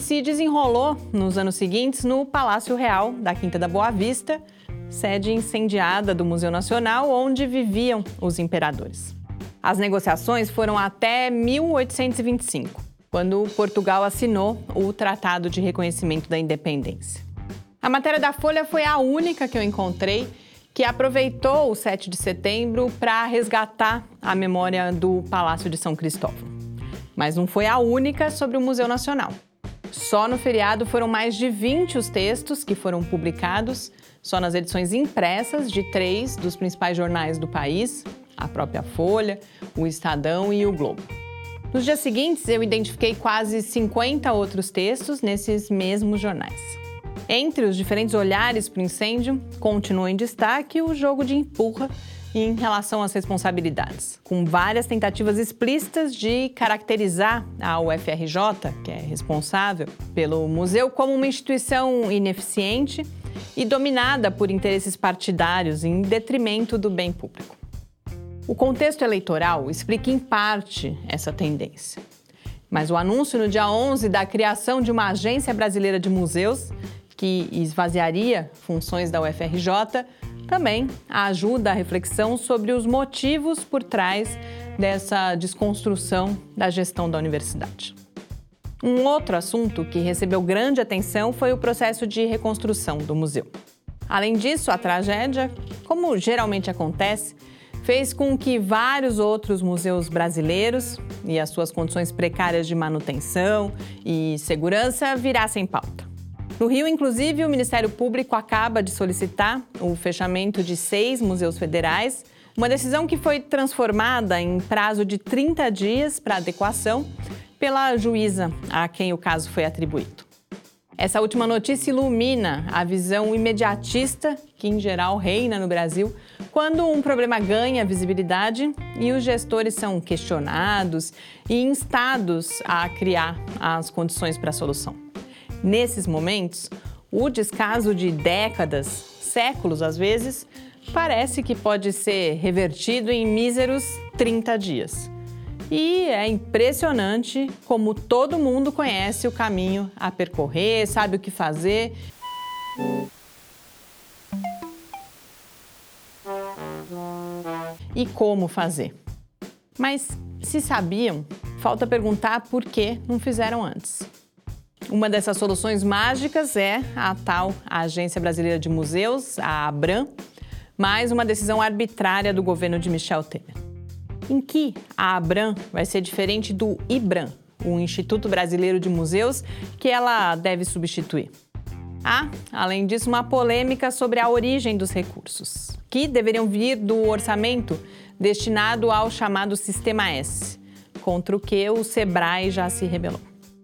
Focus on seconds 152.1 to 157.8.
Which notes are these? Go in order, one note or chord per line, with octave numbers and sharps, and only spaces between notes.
B5
C#3 G3 B3 A5
G3
F5
E4
G5
G3
D#2
F3
E3